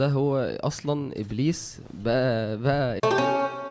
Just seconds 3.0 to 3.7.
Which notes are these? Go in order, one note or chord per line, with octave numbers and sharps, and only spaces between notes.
A3
G4
C#4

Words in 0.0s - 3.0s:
ده هو أصلا إبليس بقى بقى